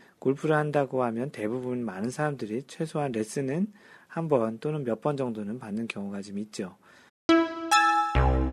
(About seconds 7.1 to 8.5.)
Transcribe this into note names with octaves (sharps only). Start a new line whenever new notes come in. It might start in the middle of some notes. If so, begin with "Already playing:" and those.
E4
G#5 E6 A6
C2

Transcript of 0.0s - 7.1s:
골프를 한다고 하면 대부분 많은 사람들이 최소한 레슨은 한 번 또는 몇 번 정도는 받는 경우가 좀 있죠.